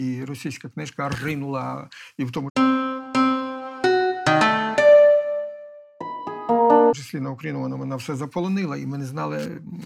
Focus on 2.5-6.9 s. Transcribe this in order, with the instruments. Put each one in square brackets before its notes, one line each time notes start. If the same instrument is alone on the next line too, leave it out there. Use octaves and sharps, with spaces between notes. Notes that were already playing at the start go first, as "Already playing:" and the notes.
[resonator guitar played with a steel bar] C4
C4
F#4
D#3
A3
D5
[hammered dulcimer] B5
G#4
A#3
D4